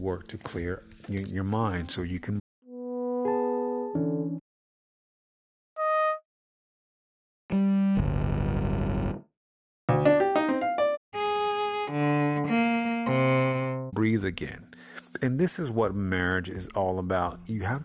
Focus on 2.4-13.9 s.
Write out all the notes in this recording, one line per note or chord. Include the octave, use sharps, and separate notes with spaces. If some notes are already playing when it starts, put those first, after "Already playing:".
B3
G#4 A5
D3 E3 C#4 D4
D#5
G3
D1 G1
D2
D4
G4
D#4
C4
F5
D5
G#4
D3
A#3
C3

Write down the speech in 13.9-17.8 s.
breathe again. And this is what marriage is all about. You have